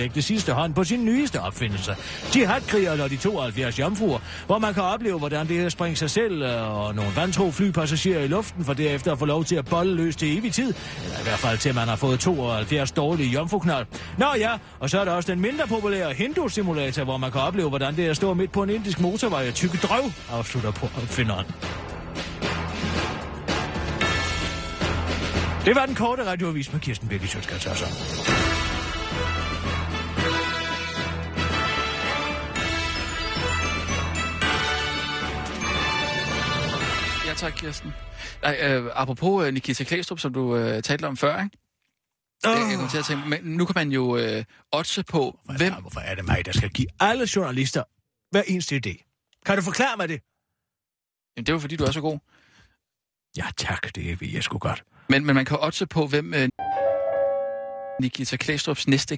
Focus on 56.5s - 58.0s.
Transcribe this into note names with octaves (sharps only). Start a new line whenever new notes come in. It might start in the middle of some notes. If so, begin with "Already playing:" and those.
G5
C#5
E5
E5
C#5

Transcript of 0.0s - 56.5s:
lægge det sidste hånd på sin nyeste opfindelse. Jihadkriger og de 72 jomfruer, hvor man kan opleve, hvordan det her springer sig selv øh, og nogle vantro flypassagerer i luften, for derefter at få lov til at bolle løs til evig tid, eller i hvert fald til man har fået 72 dårlige jomfruknald. Nå ja, og så er der også den mindre populære Hindu-simulator, hvor man kan opleve, hvordan det er at stå midt på en indisk motorvej og tykke drøv, afslutter på opfinderen. Det var den korte radioavis med Kirsten Birgit Sjøtskrets Ja, tak, Kirsten. Nej, øh, apropos øh, Nikita Klæstrup, som du øh, talte om før, ikke? Oh. Jeg kom til at tænke, men nu kan man jo øh, oddse på, Hvorfor, hvem... Hvorfor er det mig, der skal give alle journalister hver eneste idé? Kan du forklare mig det? Jamen, det jo fordi, du er så god. Ja tak, det ved jeg sgu godt. Men, men man kan oddse på, hvem øh,